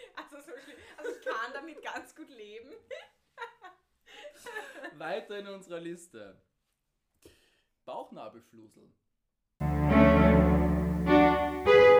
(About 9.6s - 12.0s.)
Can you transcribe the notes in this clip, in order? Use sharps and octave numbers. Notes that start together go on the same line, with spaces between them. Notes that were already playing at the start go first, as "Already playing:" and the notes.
Already playing: D2 D3 F3
A3 C#4
D4 F#4
D3 F3 G#4 B4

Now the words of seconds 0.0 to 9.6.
Also, so schlimm. also ich kann damit ganz gut leben. Weiter in unserer Liste. Bauchnabelflusel.